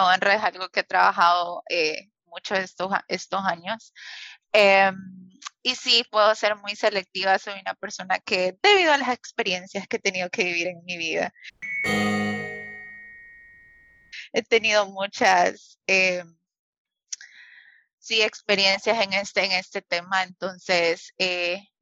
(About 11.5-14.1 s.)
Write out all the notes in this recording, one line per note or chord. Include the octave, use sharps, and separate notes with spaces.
B6 C#7
G#2 D#3 G#3 B3 A#6 C7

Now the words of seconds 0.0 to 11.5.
honra es algo que he trabajado eh, mucho estos, estos años. Eh, y sí, puedo ser muy selectiva, soy una persona que debido a las experiencias que he tenido que vivir en mi vida,